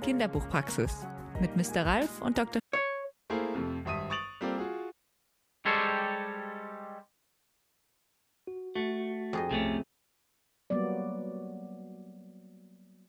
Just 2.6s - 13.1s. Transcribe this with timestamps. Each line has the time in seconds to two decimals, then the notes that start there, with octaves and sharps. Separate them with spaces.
2.73 C#5
3.30 A3 A#3 E4 G#4 C5 F5
3.54 F2 C3 F3 A3
3.85 G#1 G2 E5 D#6 D#7
4.10 C#6 D#6 A6 D7 F7 F#7
4.41 G3 A#3 C4 F4 A4 D5
4.58 F4 F#4 G#4
5.65 G3 G#3 G4 A4 C5 C#5
8.47 F#4
8.76 A3 F#4
9.33 F2 G#4 D#5
9.51 B1 C3 A3 C#4
10.70 F#3 G3 A#3 B3 D5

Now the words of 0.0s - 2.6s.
Die Kinderbuchpraxis mit Mr. Ralf und Dr.